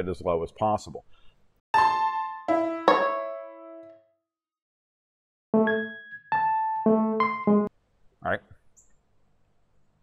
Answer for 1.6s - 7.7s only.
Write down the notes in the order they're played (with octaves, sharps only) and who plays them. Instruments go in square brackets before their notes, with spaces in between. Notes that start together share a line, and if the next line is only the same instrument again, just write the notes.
[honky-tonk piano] A5 C6
E4
[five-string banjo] C#5
[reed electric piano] A3
G#6
A5
A3
C6
G#3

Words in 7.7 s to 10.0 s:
All right?